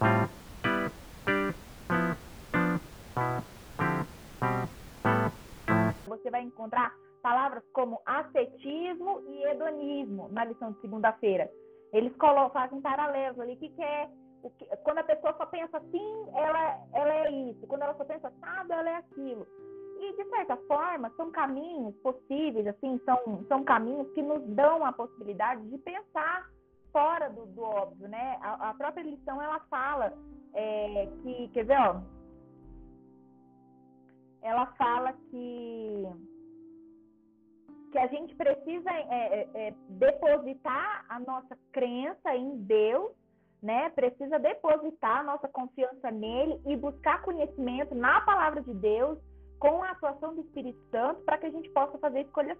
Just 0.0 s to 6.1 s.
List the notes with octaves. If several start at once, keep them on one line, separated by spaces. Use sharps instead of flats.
A2 G3 C4 F4
G3 B3 E4 B4 D5
G3 D4 G4 D5
F3 B3 E4
F3 B3 D4
B2 B3 E4
D3 F3 C4 E4 G4
B2 G3 C4 G4
A2 G3 B3 E4 A4
A2 F3 A3 E4